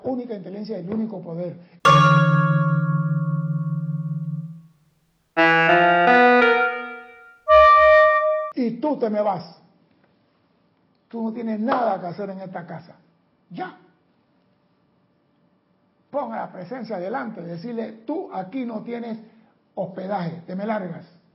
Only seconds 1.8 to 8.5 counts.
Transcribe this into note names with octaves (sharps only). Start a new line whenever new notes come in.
D3 E3 C#5 D6 F6
E3
F3
B3
A#4
D#5 D6